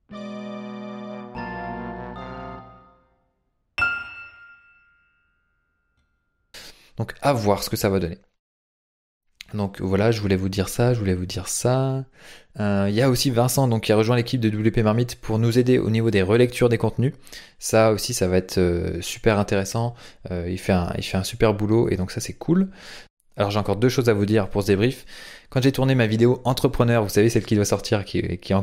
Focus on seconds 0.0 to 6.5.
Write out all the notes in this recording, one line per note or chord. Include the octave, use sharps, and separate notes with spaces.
B2 G#3 D5 D#5 D6
A#1 F#3 A#3 F4 F5 A5 A#5 A6
C3 F5 D#6
F6 E7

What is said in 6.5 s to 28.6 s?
donc à voir ce que ça va donner. Donc voilà, je voulais vous dire ça, je voulais vous dire ça. Euh, il y a aussi Vincent donc qui a rejoint l'équipe de WP Marmite pour nous aider au niveau des relectures des contenus. Ça aussi, ça va être euh, super intéressant. Euh, il, fait un, il fait un super boulot et donc ça c'est cool. Alors j'ai encore deux choses à vous dire pour ce débrief. Quand j'ai tourné ma vidéo entrepreneur, vous savez celle qui doit sortir, qui, est en